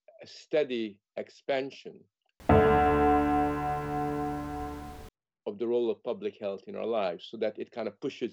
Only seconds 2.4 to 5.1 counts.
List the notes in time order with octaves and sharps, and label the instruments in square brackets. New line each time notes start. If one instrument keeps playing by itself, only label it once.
[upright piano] D2 D3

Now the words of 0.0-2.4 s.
a steady expansion